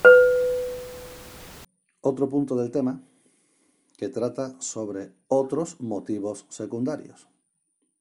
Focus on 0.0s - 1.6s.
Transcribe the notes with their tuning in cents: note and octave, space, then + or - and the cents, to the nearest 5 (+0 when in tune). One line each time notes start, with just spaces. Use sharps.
B4 +15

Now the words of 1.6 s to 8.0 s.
otro punto del tema que trata sobre otros motivos secundarios.